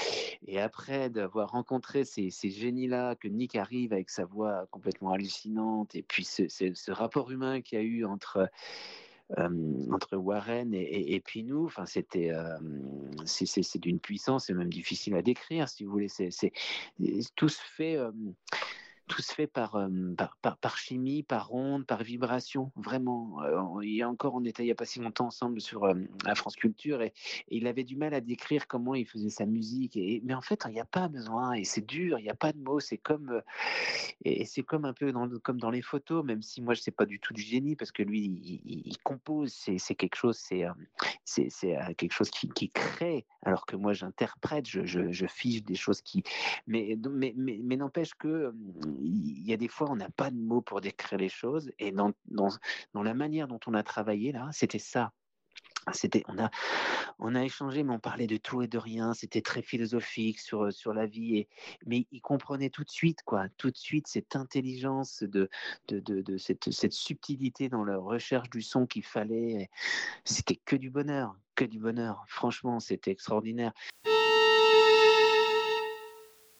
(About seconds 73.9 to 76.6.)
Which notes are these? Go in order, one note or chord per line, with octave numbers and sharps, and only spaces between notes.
A4 A#5